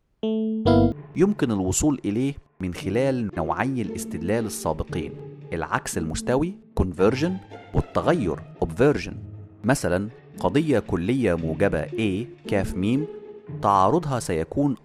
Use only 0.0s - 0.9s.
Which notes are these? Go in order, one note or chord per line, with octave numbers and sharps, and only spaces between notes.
A3
G1 A#3 B3 E4 F5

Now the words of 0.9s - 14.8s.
يمكن الوصول إليه من خلال نوعي الاستدلال السابقين العكس المستوي conversion والتغير obversion. مثلا قضية كلية موجبة A كاف ميم تعارضها سيكون